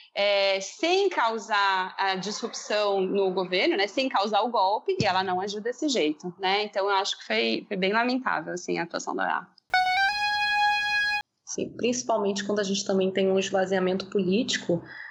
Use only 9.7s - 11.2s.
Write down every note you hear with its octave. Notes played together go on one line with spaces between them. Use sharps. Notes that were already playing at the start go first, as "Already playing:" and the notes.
F#5
F#5
G5
G#5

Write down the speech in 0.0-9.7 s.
É, sem causar a disrupção no governo, né? Sem causar o golpe, e ela não agiu desse jeito, né? Então, eu acho que foi, foi bem lamentável, assim, a atuação da OEA.